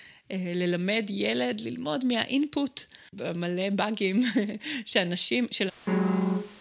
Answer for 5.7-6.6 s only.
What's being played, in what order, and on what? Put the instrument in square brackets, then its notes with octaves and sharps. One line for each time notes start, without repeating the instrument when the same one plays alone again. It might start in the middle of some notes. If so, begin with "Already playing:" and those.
[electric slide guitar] F#3 G#3